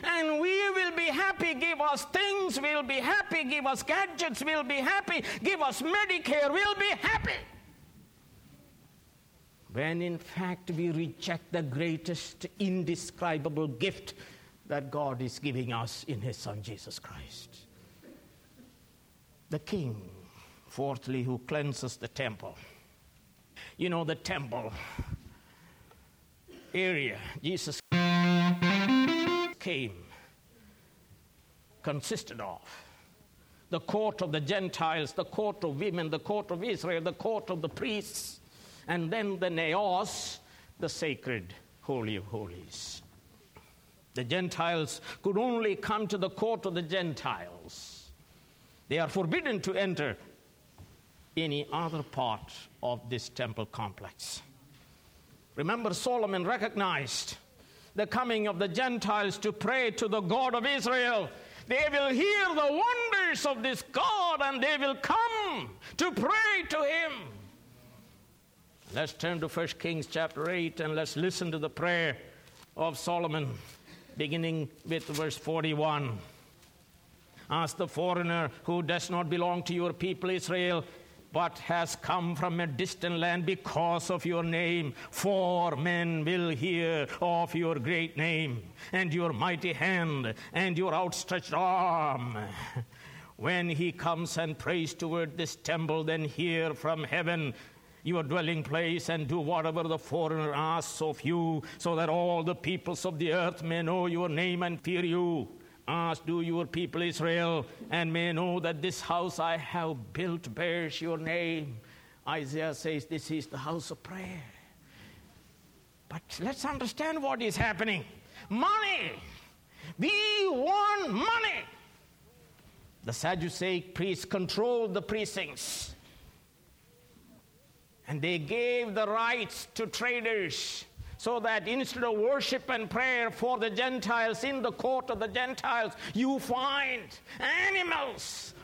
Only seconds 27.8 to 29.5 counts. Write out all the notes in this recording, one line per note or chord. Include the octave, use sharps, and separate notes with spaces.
F3
F3
G3
C4
E4
F4